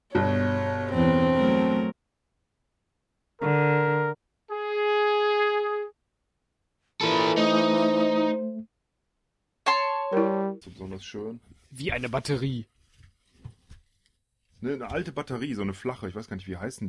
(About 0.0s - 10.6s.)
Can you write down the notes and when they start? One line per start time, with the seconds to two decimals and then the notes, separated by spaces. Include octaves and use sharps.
0.15 G1 B2 C#5
0.93 E2 C4
1.35 F#3 A3 A#4
3.42 D3 A#4
4.52 G#4
7.01 A#2 E3 A4 B4
7.37 A3 D#4 C5
9.66 C#5 A5 C6
10.13 G3 E4 A#4